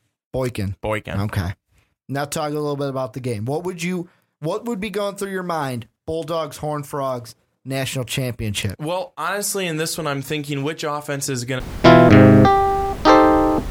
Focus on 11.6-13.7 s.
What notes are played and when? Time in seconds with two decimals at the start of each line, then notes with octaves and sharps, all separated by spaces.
11.84 B2 E3 E4 F4
12.11 G#2 C3
12.45 G4
13.05 D#4 G4 A4 C5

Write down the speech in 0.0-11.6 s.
Boykin. Boykin. Okay. Now talk a little bit about the game. What would you what would be going through your mind? Bulldogs, Horned Frogs, national championship. Well, honestly, in this one, I'm thinking which offense is going